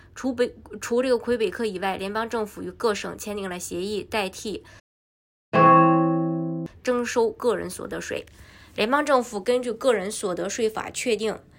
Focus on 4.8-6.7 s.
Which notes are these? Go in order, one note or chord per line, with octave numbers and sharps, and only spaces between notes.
E3 C4 C#5